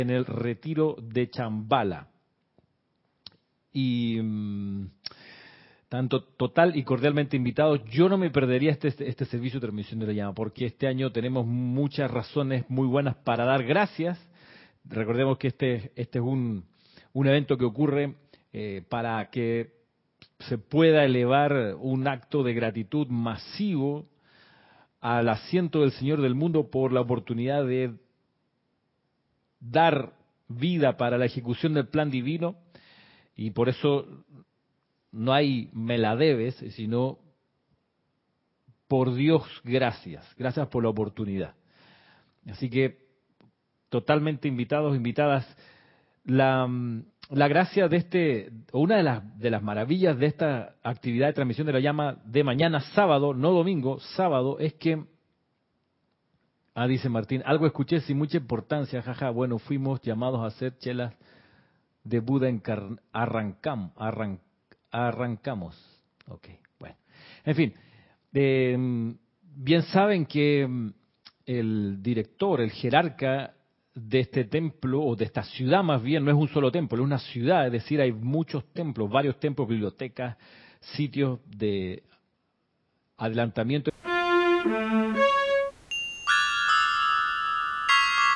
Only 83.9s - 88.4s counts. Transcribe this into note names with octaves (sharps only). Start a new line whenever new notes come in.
F4
A3
C#5
F7
D6 F6 F#6 G#6 A6
D#6 E6
C#6 F6 G#6 B6 C7 F7
D6 F7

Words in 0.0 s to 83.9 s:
en el retiro de Chambala. Y mm, tanto total y cordialmente invitados. Yo no me perdería este, este, servicio de transmisión de la llama, porque este año tenemos muchas razones muy buenas para dar gracias. Recordemos que este, este es un, un evento que ocurre eh, para que se pueda elevar un acto de gratitud masivo al asiento del Señor del mundo por la oportunidad de dar vida para la ejecución del plan divino y por eso no hay me la debes, sino por Dios gracias, gracias por la oportunidad. Así que totalmente invitados, invitadas. La, la gracia de este, una de las, de las maravillas de esta actividad de transmisión de la llama de mañana sábado, no domingo, sábado, es que, ah, dice Martín, algo escuché sin mucha importancia, jaja, bueno, fuimos llamados a hacer chelas de Buda en arrancamos, arrancamos. Ok, bueno. En fin, eh, bien saben que mm, el director, el jerarca de este templo, o de esta ciudad más bien, no es un solo templo, es una ciudad, es decir, hay muchos templos, varios templos, bibliotecas, sitios de adelantamiento